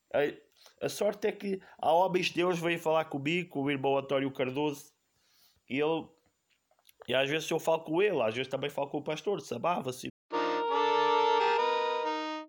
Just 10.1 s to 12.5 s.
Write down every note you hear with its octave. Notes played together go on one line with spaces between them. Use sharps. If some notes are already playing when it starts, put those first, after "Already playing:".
F3 D4 D#4 A#4
D4 A4 D5
G4 G#4 A5
B4 D#5
D#4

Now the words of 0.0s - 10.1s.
A sorte é que a de Deus veio falar comigo, com o irmão António Cardoso, e ele. E às vezes eu falo com ele, às vezes também falo com o pastor, sabava-se,